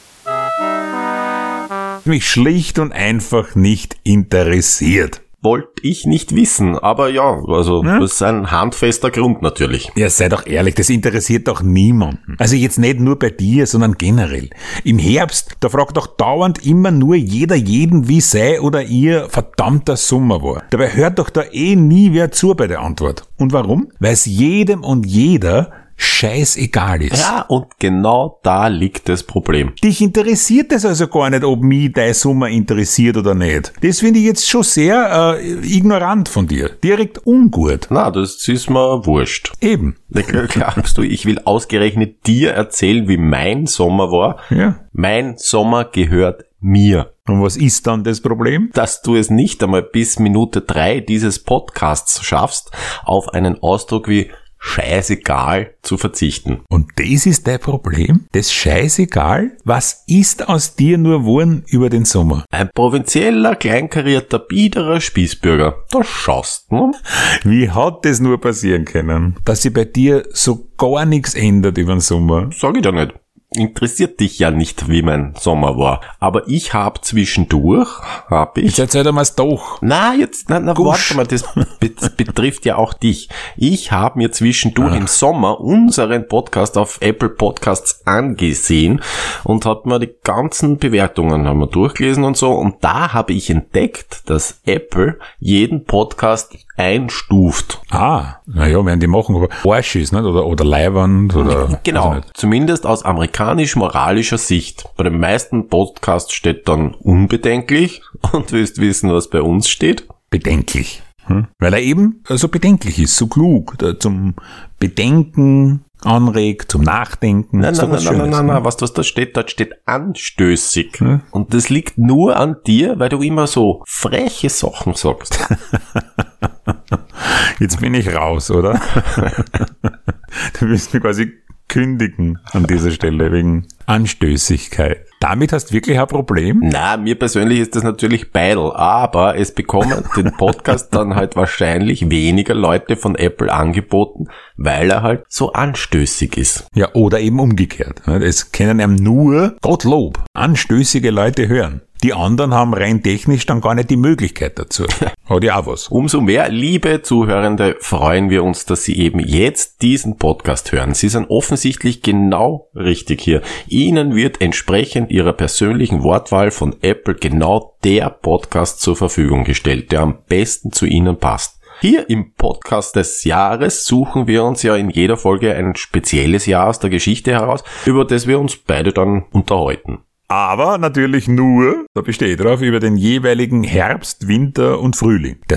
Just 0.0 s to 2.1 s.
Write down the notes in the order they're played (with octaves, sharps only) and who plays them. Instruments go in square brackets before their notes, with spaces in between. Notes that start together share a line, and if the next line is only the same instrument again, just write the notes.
[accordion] C3 G#4 [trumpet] E5
[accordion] G3 D#4
[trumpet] B3
G3